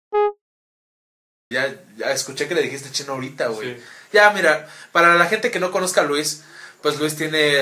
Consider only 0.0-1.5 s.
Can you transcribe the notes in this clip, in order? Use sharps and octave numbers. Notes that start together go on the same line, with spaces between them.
G#4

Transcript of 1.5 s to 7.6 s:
ya, ya escuché que le dijiste Chino ahorita, güey. Sí. Ya, mira, para la gente que no conozca a Luis, pues Luis tiene